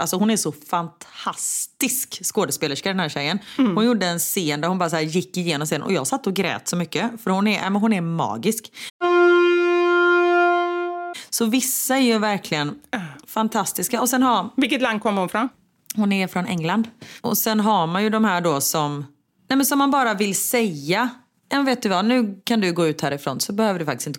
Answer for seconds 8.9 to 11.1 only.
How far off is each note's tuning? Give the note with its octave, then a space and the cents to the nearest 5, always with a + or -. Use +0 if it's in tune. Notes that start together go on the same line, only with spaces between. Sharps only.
F4 +5